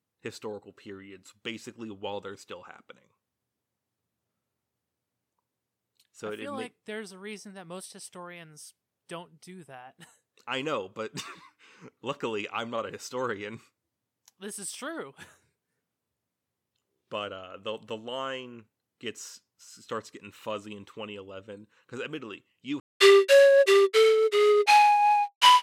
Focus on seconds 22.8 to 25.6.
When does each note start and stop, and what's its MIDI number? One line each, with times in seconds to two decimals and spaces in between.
23.01 23.19 67
23.29 23.62 73
23.67 23.85 67
23.94 24.26 69
24.32 24.61 68
24.67 25.22 80
25.43 25.56 83